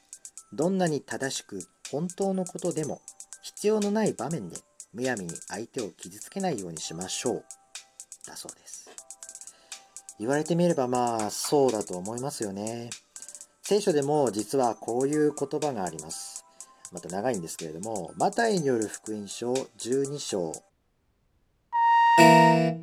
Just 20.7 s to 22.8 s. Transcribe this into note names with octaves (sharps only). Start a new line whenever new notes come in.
A#5
E3 A#3 E4